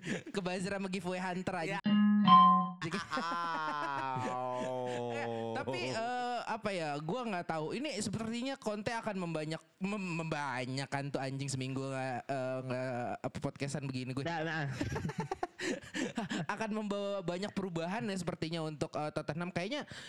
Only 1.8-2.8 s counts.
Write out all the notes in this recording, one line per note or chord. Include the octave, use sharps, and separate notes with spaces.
G#3
F#3 C6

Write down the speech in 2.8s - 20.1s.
Ya, au. Eh, tapi eh, apa ya? Gua nggak tahu. Ini sepertinya Conte akan membanyak mem- membanyakan tuh anjing seminggu nggak eh, nggak apa podcastan begini gue. Nah, nah. akan membawa banyak perubahan ya sepertinya untuk eh, Tottenham kayaknya